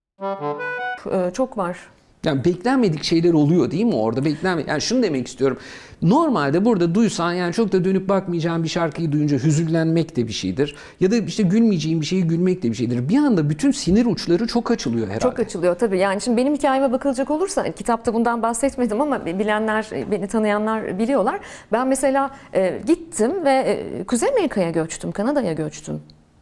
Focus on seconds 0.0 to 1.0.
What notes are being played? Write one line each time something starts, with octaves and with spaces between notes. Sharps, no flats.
G3
D3
B4
F#5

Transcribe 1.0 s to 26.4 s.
e, çok var. Yani beklenmedik şeyler oluyor değil mi orada? Beklenme yani şunu demek istiyorum. Normalde burada duysan yani çok da dönüp bakmayacağın bir şarkıyı duyunca hüzünlenmek de bir şeydir. Ya da işte gülmeyeceğin bir şeyi gülmek de bir şeydir. Bir anda bütün sinir uçları çok açılıyor herhalde. Çok açılıyor tabii. Yani şimdi benim hikayeme bakılacak olursa kitapta bundan bahsetmedim ama bilenler, beni tanıyanlar biliyorlar. Ben mesela e, gittim ve e, Kuzey Amerika'ya göçtüm, Kanada'ya göçtüm